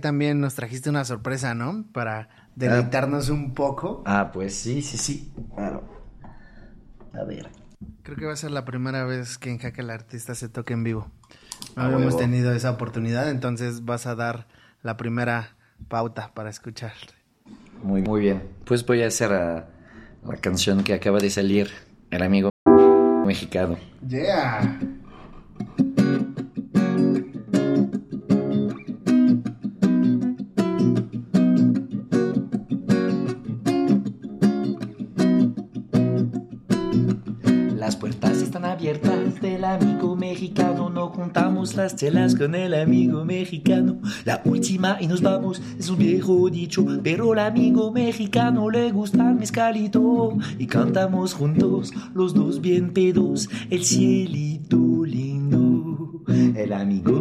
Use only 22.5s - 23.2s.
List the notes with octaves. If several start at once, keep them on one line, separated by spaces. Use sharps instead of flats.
B3 E4 G4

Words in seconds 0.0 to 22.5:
también nos trajiste una sorpresa, ¿no? Para deleitarnos un poco. Ah, pues sí, sí, sí, claro. A ver. Creo que va a ser la primera vez que en Jaque el Artista se toque en vivo. No A habíamos huevo. tenido esa oportunidad, entonces vas a dar la primera pauta para escuchar. Muy, muy bien. Pues voy a hacer ah, la canción que acaba de salir, El amigo